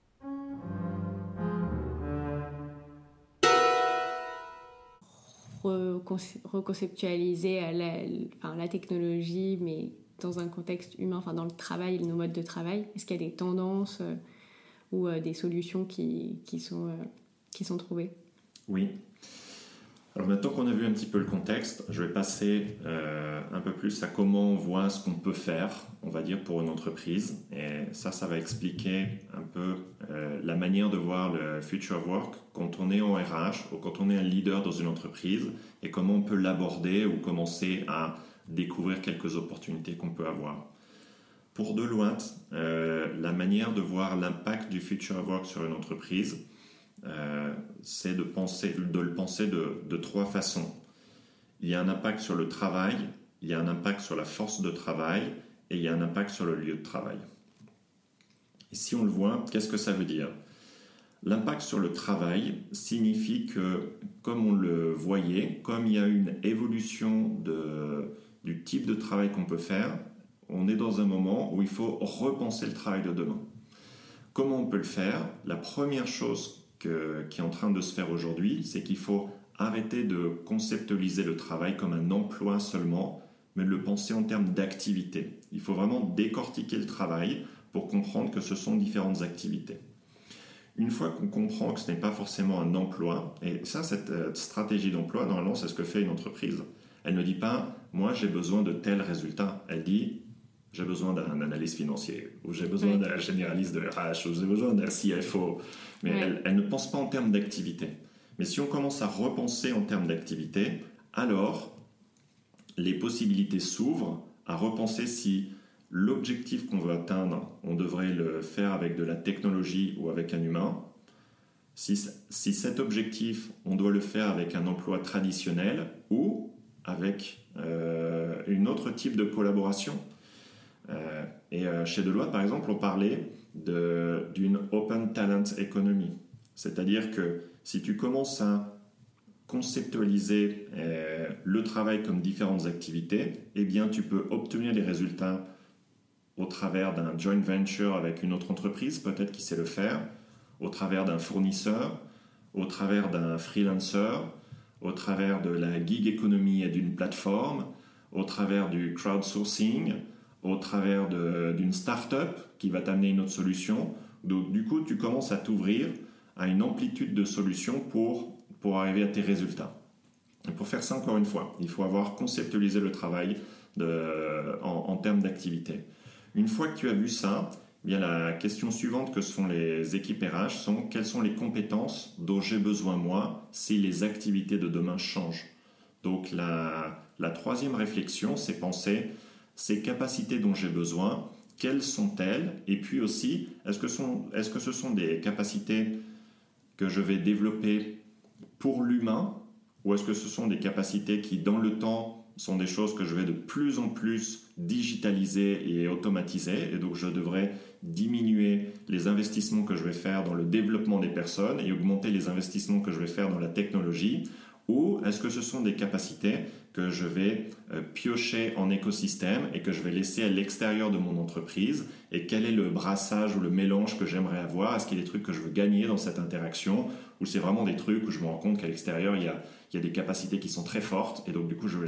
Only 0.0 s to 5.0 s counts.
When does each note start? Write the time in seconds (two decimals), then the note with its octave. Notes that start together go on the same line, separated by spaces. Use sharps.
0.21 C#4
0.57 G2 F3
1.36 F3 G#3
1.66 D#2 B2
1.99 D3
3.43 A#4 B4 E5 F#5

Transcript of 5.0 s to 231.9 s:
reconceptualiser la, technologie, mais dans un contexte humain, enfin dans le travail nos modes de travail? Est-ce qu'il y a des tendances euh, ou euh, des solutions qui, qui sont, euh, qui sont trouvées? Oui, alors maintenant qu'on a vu un petit peu le contexte, je vais passer euh, un peu plus à comment on voit ce qu'on peut faire, on va dire, pour une entreprise. Et ça, ça va expliquer un peu euh, la manière de voir le future work quand on est en RH ou quand on est un leader dans une entreprise et comment on peut l'aborder ou commencer à découvrir quelques opportunités qu'on peut avoir. Pour Deloitte, euh, la manière de voir l'impact du future work sur une entreprise, c'est de, penser, de le penser de, trois façons. Il y a un impact sur le travail, il y a un impact sur la force de travail et il y a un impact sur le lieu de travail. Et si on le voit, qu'est-ce que ça veut dire? L'impact sur le travail signifie que, comme on le voyait, comme il y a une évolution de, du type de travail qu'on peut faire, on est dans un moment où il faut repenser le travail de demain. Comment on peut le faire? La première chose qui est en train de se faire aujourd'hui, c'est qu'il faut arrêter de conceptualiser le travail comme un emploi seulement, mais le penser en termes d'activité. Il faut vraiment décortiquer le travail pour comprendre que ce sont différentes activités. Une fois qu'on comprend que ce n'est pas forcément un emploi, et ça, cette euh, stratégie d'emploi, normalement, c'est ce que fait une entreprise. Elle ne dit pas, moi j'ai besoin de tel résultat. Elle dit, j'ai besoin d'un analyste financier, ou j'ai besoin d'un généraliste de RH, ou j'ai besoin d'un CFO. Mais elle, elle, ne pense pas en termes d'activité. Mais si on commence à repenser en termes d'activité, alors les possibilités s'ouvrent à repenser si l'objectif qu'on veut atteindre, on devrait le faire avec de la technologie ou avec un humain. Si, si cet objectif, on doit le faire avec un emploi traditionnel ou avec euh, une autre type de collaboration. Euh, et euh, chez Deloitte, par exemple, on parlait d'une Open Talent Economy. C'est-à-dire que si tu commences à conceptualiser euh, le travail comme différentes activités, eh bien tu peux obtenir les résultats au travers d'un joint venture avec une autre entreprise, peut-être qui sait le faire, au travers d'un fournisseur, au travers d'un freelancer, au travers de la gig economy et d'une plateforme, au travers du crowdsourcing, au travers d'une start-up qui va t'amener une autre solution. Donc, du coup, tu commences à t'ouvrir à une amplitude de solutions pour, pour arriver à tes résultats. Et pour faire ça, encore une fois, il faut avoir conceptualisé le travail de, en, termes d'activité. Une fois que tu as vu ça, eh bien la question suivante que sont les équipes RH sont quelles sont les compétences dont j'ai besoin moi si les activités de demain changent? Donc la, la troisième réflexion, c'est penser ces capacités dont j'ai besoin, quelles sont-elles Et puis aussi, est-ce que, sont, est-ce que ce sont des capacités que je vais développer pour l'humain ou est-ce que ce sont des capacités qui, dans le temps, sont des choses que je vais de plus en plus digitaliser et automatiser et donc je devrais diminuer les investissements que je vais faire dans le développement des personnes et augmenter les investissements que je vais faire dans la technologie ou est-ce que ce sont des capacités que je vais euh, piocher en écosystème et que je vais laisser à l'extérieur de mon entreprise? Et quel est le brassage ou le mélange que j'aimerais avoir? Est-ce qu'il y a des trucs que je veux gagner dans cette interaction? Ou c'est vraiment des trucs où je me rends compte qu'à l'extérieur il y a, il y a des capacités qui sont très fortes et donc du coup je vais